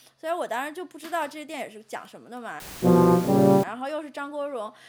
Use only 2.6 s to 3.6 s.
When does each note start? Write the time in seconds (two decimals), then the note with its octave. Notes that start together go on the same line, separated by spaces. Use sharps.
2.83 C2 B2 F3
3.26 A#2 C#3 G3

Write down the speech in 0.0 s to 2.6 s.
所以我当时就不知道这个电影是讲什么的嘛。